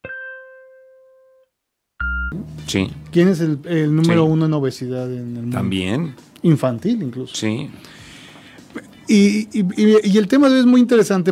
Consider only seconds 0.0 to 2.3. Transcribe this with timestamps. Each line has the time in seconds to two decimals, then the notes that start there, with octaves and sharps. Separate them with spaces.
0.05 C5 G6
2.00 B1 F6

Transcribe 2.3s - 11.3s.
¿no? Sí. ¿Quién es el, número uno en obesidad en el mundo? También. Infantil incluso. Sí. Y, el tema es muy interesante